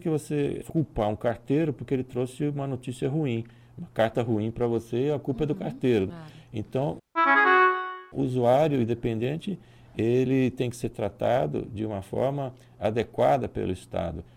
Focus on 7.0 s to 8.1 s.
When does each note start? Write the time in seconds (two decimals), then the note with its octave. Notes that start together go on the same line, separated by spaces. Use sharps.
7.17 E4
7.26 C#4
7.36 G#4
7.45 F#4